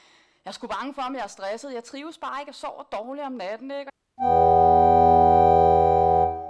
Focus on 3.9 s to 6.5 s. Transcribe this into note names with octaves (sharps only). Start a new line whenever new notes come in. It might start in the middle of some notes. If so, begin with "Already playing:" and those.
E2 B3 G5